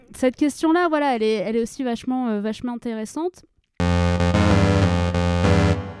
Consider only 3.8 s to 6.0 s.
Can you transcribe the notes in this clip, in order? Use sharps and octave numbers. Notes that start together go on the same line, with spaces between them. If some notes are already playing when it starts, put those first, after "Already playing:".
Already playing: F2
F2
F2 G#2
E2 G2
F2
F2
E2 G2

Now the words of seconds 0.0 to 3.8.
Cette question-là, voilà, elle est, elle est aussi vachement, vachement intéressante